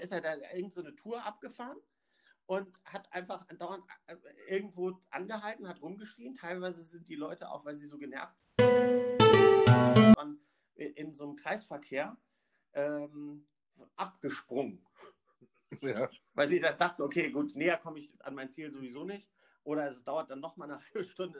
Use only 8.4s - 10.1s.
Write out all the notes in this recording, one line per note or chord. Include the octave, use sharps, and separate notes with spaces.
B3
A4
G4
B2
A3